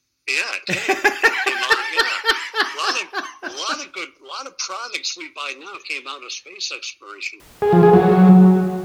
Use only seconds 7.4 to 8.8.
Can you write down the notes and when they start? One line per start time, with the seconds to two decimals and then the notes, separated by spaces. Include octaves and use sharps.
7.62 G#4
7.73 F3
7.83 G#4
7.93 F#3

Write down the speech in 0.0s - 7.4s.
yeah, Tang. out, yeah. A lot of a lot of good, a lot of products we buy now came out of space exploration.